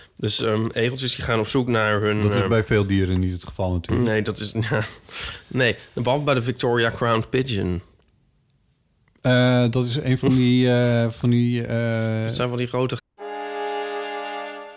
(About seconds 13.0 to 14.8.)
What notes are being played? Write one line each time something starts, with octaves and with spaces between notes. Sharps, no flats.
G#3 D4 G#4 F5